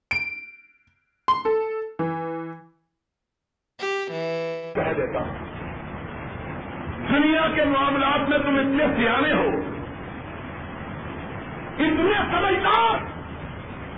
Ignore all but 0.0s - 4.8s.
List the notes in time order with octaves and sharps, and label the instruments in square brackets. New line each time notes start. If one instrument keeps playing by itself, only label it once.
[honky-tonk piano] D7
C6
A4
E3
[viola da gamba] G4
E3